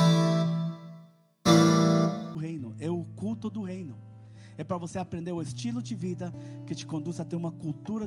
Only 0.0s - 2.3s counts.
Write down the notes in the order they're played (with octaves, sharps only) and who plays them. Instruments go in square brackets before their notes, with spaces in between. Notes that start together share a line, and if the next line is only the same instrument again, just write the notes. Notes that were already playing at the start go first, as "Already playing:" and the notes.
Already playing: [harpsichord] D3 A3 E4 G4 [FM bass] E3
[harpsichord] A2 E3 G3 A#3 D4